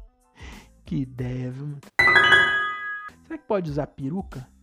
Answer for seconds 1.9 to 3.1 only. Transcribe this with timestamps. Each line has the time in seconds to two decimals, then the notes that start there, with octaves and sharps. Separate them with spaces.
1.99 B6
2.07 D#6
2.16 G#6
2.24 F#7
2.32 G#6